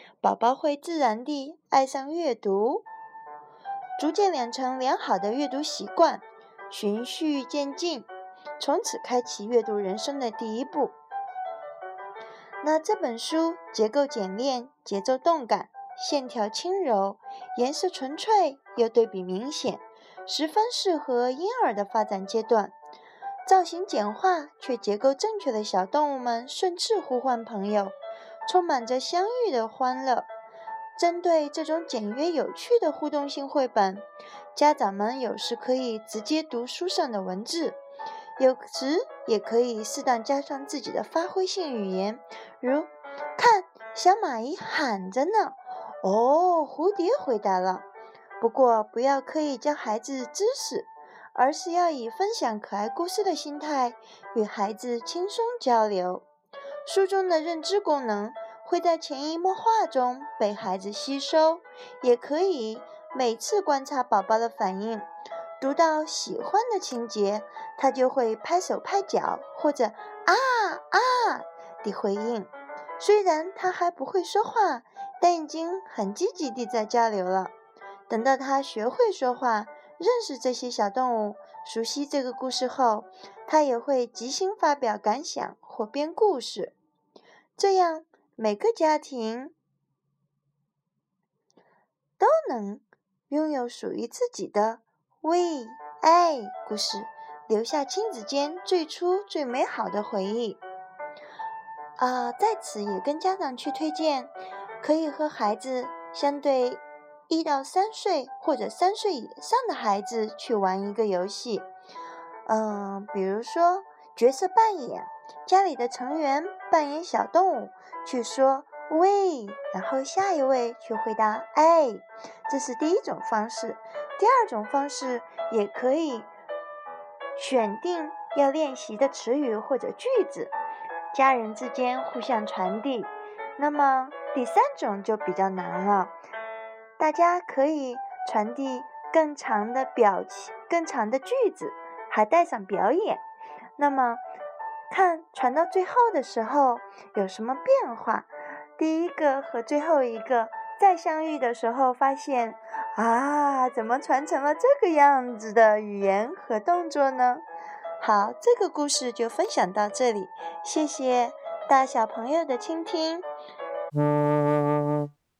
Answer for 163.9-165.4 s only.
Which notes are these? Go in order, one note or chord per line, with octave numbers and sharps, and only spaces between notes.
D3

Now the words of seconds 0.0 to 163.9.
宝宝会自然地爱上阅读，逐渐养成良好的阅读习惯，循序渐进，从此开启阅读人生的第一步。那这本书结构简练，节奏动感，线条轻柔，颜色纯粹又对比明显，十分适合婴儿的发展阶段。造型简化却结构正确的小动物们顺势呼唤朋友，充满着相遇的欢乐。针对这种简约有趣的互动性绘本，家长们有时可以直接读书上的文字。有时也可以适当加上自己的发挥性语言，如看小蚂蚁喊着呢，哦，蝴蝶回答了。不过不要刻意教孩子知识，而是要以分享可爱故事的心态与孩子轻松交流。书中的认知功能会在潜移默化中被孩子吸收，也可以每次观察宝宝的反应。读到喜欢的情节，他就会拍手拍脚，或者啊啊的回应。虽然他还不会说话，但已经很积极地在交流了。等到他学会说话，认识这些小动物，熟悉这个故事后，他也会即兴发表感想或编故事。这样，每个家庭都能拥有属于自己的。喂，爱故事，留下亲子间最初最美好的回忆。啊，在此也跟家长去推荐，可以和孩子相对一到三岁或者三岁以上的孩子去玩一个游戏。嗯，比如说角色扮演，家里的成员扮演小动物，去说喂，然后下一位去回答哎，这是第一种方式。第二种方式也可以选定要练习的词语或者句子，家人之间互相传递。那么第三种就比较难了，大家可以传递更长的表情、更长的句子，还带上表演。那么看传到最后的时候有什么变化？第一个和最后一个。再相遇的时候，发现啊，怎么传成了这个样子的语言和动作呢？好，这个故事就分享到这里，谢谢大小朋友的倾听，